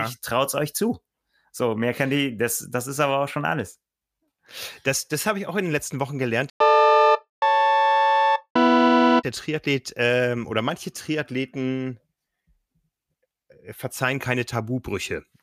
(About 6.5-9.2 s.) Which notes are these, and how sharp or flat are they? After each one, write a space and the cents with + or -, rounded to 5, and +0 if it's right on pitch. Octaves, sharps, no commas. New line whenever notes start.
A4 +0 D5 +35
C#5 +0 A5 +10
B3 +0 E4 +15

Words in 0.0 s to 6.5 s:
euch, traut's euch zu. So, mehr kann die, das, das ist aber auch schon alles. Das, das habe ich auch in den letzten Wochen gelernt.